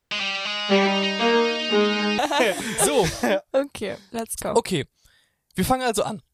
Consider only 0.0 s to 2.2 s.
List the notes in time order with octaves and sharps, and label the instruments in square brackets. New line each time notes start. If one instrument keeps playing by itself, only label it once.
[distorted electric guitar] G#3
G3
G#3
[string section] G3 [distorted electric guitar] A#3
[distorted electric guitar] E4
D#4
D#4
[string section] A#3 [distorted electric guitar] D#4
[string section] G#3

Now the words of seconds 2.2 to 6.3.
So, Okay, let's go. okay. Wir fangen also an.